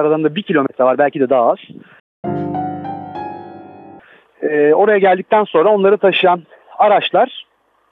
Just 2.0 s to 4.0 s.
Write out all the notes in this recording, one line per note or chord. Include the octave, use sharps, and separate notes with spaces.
G2 D3 F3 F5
F#5
G5
G#5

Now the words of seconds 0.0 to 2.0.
Aralarında bir kilometre var belki de daha az.